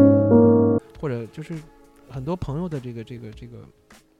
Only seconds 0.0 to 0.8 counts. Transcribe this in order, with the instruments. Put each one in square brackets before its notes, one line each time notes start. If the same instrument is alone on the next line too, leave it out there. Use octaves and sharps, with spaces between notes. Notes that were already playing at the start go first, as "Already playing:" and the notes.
Already playing: [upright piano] G#2 C#4
A#3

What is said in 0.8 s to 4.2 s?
或者就是很多朋友的这个这个这个